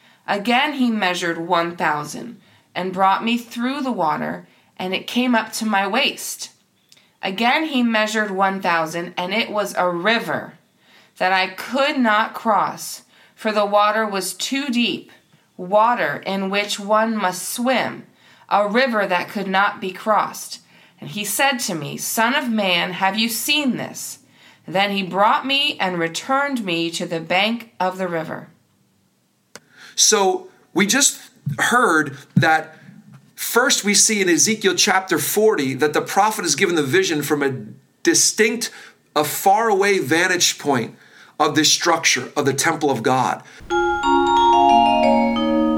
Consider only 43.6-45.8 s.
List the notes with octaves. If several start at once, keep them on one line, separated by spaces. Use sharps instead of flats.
F4 G#5
C#4 A#5
A#5
C#4 G#5
F5
A#3 F5
D#5
A#3 C#5
D#4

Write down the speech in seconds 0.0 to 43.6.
Again he measured one thousand, and brought me through the water, and it came up to my waist. Again he measured one thousand, and it was a river that I could not cross, for the water was too deep, water in which one must swim, a river that could not be crossed. And he said to me, Son of man, have you seen this? Then he brought me and returned me to the bank of the river. So we just heard that first we see in Ezekiel chapter 40 that the prophet is given the vision from a distinct, a faraway vantage point of this structure of the temple of God.